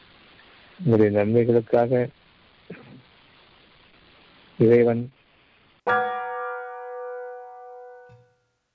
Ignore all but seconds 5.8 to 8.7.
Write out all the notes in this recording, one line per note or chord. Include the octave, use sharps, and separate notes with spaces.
B4 F#5 A#5 D6 F6 G#6